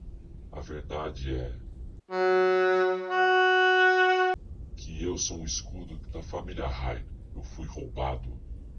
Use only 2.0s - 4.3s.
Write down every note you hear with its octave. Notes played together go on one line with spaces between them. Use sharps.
F#3
F#4